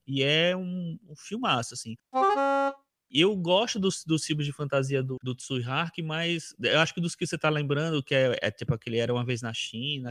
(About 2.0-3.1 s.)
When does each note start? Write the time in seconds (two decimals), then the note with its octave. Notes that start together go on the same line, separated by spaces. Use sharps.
2.14 C4
2.21 G4
2.29 G#4
2.36 C#4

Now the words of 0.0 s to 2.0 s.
E é um, um filmaço, assim.